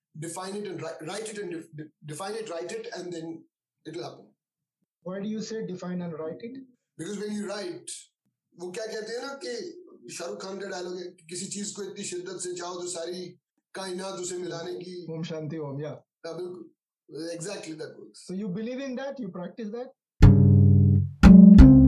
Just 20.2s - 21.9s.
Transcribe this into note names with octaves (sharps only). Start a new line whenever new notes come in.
G2 C#3
F#3 G#3
C#2 C4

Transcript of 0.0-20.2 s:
define it and write, write it and de- de- define it, write it, and then it'll happen. Why do you say define and write it? Because when you write, वो क्या कहते हैं ना कि शाहरुख खान का dialogue है कि किसी चीज को इतनी शिद्दत से चाहो तो सारी कायनात उसे मिलाने की। ओम शांति ओम या। हाँ, बिल्कुल। Exactly that works so you believe in that you practise that